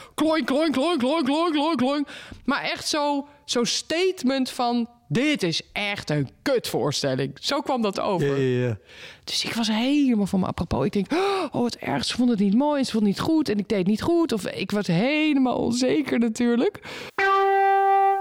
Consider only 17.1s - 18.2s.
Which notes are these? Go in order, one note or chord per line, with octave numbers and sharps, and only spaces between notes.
G4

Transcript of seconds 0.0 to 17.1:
Kloink, kloink, kloink, kloink, kloink, kloink, kloink. Maar echt zo, zo'n statement van... Dit is echt een kutvoorstelling. Zo kwam dat over. Ja, ja, ja. Dus ik was helemaal van me apropos. Ik denk, oh wat erg, ze vonden het niet mooi, ze vonden het niet goed en ik deed het niet goed. Of ik was helemaal onzeker natuurlijk.